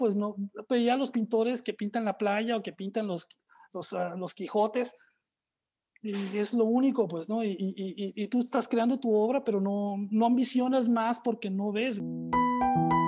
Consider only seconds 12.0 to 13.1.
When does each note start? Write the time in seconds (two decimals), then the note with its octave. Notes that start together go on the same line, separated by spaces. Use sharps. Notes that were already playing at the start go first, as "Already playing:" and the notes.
Already playing: E3 B3
12.33 B3 B5
12.61 G5
12.75 E3
12.91 B5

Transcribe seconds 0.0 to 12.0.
pues no, veía a los pintores que pintan la playa o que pintan los, los, uh, los Quijotes, y es lo único, pues, ¿no? Y, y, y, tú estás creando tu obra, pero no, no ambicionas más porque no ves